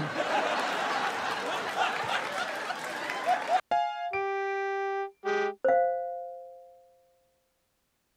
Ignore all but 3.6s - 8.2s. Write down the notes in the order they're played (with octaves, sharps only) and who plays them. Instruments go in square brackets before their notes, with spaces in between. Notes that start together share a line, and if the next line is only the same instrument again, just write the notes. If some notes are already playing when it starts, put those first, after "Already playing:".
[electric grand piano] F5 G#5
[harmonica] G4 [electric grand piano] D7
[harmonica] G#3 G4
[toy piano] C5 F5